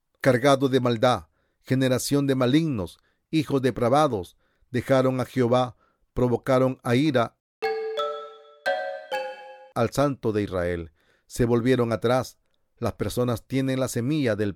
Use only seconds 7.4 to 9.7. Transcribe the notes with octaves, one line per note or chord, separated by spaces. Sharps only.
A4 G5 G#6
D5 E6
C#5 D#5 F#5 G6
C5 G#5 G#6 E7